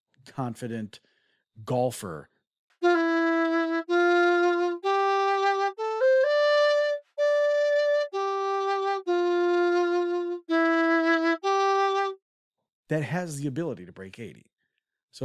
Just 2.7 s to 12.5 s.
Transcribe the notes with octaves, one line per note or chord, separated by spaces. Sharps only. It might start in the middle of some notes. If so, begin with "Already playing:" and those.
F4
E4
F4
G4
A4
C5
D5
D5
G4
F4
E4
G4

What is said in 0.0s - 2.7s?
confident golfer